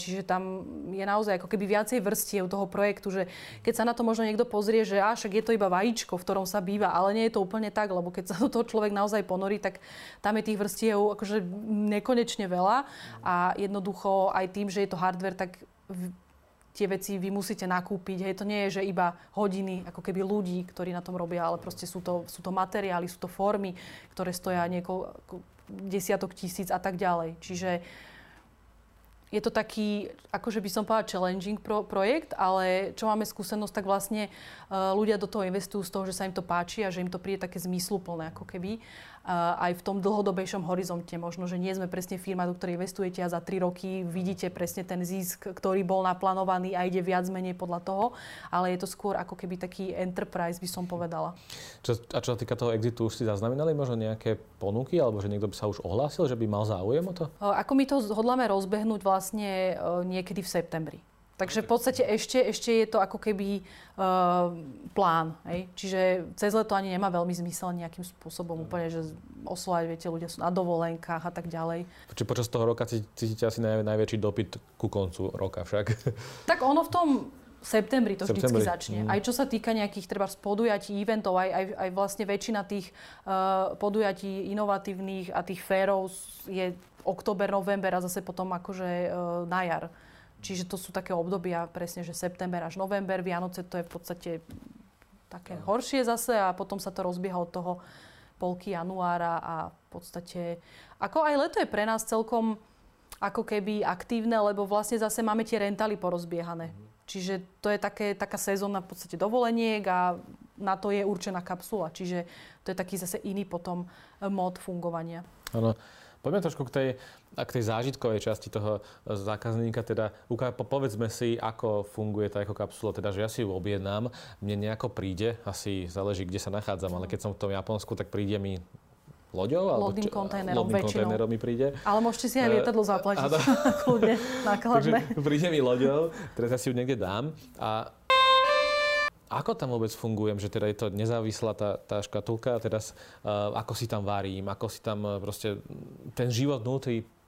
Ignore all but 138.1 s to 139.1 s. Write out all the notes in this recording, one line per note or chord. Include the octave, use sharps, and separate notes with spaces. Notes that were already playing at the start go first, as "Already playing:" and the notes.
Already playing: C5
D5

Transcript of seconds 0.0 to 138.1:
Čiže tam je naozaj ako keby viacej vrstiev toho projektu, že keď sa na to možno niekto pozrie, že a je to iba vajíčko, v ktorom sa býva, ale nie je to úplne tak, lebo keď sa do toho človek naozaj ponorí, tak tam je tých vrstiev akože nekonečne veľa a jednoducho aj tým, že je to hardware, tak tie veci vy musíte nakúpiť. Hej, to nie je, že iba hodiny, ako keby ľudí, ktorí na tom robia, ale proste sú to, sú to materiály, sú to formy, ktoré stoja niekoľko desiatok tisíc a tak ďalej. Čiže je to taký, akože by som povedala, challenging pro, projekt, ale čo máme skúsenosť, tak vlastne uh, ľudia do toho investujú z toho, že sa im to páči a že im to príde také zmysluplné, ako keby aj v tom dlhodobejšom horizonte. Možno, že nie sme presne firma, do ktorej investujete a za 3 roky vidíte presne ten zisk, ktorý bol naplánovaný a ide viac menej podľa toho, ale je to skôr ako keby taký enterprise, by som povedala. Čo, a čo sa týka toho exitu, už si zaznamenali možno nejaké ponuky, alebo že niekto by sa už ohlásil, že by mal záujem o to? Ako my to hodláme rozbehnúť vlastne niekedy v septembri. Takže v podstate ešte, ešte je to ako keby uh, plán. Hej? Čiže cez leto ani nemá veľmi zmysel nejakým spôsobom úplne, že oslovať, viete, ľudia sú na dovolenkách a tak ďalej. Či počas toho roka cítite asi naj, najväčší dopyt ku koncu roka však? Tak ono v tom septembri to vždycky začne. Mm. Aj čo sa týka nejakých treba podujatí, eventov, aj, aj, aj vlastne väčšina tých uh, podujatí inovatívnych a tých férov je október, november a zase potom akože uh, na jar. Čiže to sú také obdobia presne, že september až november, Vianoce to je v podstate také horšie zase a potom sa to rozbieha od toho polky januára a v podstate... Ako aj leto je pre nás celkom ako keby aktívne, lebo vlastne zase máme tie rentály porozbiehané. Mm. Čiže to je také, taká sezóna v podstate dovoleniek a na to je určená kapsula. Čiže to je taký zase iný potom mód fungovania. Áno. Poďme trošku k tej, k tej zážitkovej časti toho zákazníka. Teda povedzme si, ako funguje tá ekokapsula. Teda, že ja si ju objednám, mne nejako príde, asi záleží, kde sa nachádzam, ale keď som v tom Japonsku, tak príde mi loďou? Alebo loading kontajnerom kontajnerom mi príde. Ale môžete si aj lietadlo zaplatiť. Kľudne, nákladné. príde mi loďou, teraz ja si ju niekde dám a